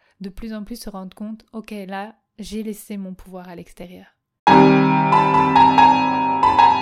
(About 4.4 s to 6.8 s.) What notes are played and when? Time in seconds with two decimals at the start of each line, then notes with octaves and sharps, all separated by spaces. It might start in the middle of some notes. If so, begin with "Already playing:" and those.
4.47 C3 D#3 G3 G#5 A#5
5.12 A5 B5
5.34 A5 B5
5.56 G#5 A#5
5.78 G#5 A#5
6.43 A5 B5
6.58 G#5 A#5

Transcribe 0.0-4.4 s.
de plus en plus se rendre compte, ok là, j'ai laissé mon pouvoir à l'extérieur.